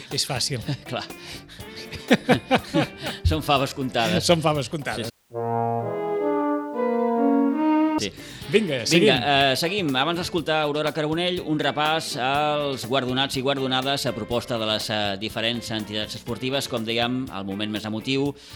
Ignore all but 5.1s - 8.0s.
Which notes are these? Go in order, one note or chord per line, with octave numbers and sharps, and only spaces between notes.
A#2
E3 G#3 G#4
D4
A#3 B4
C#4
D#4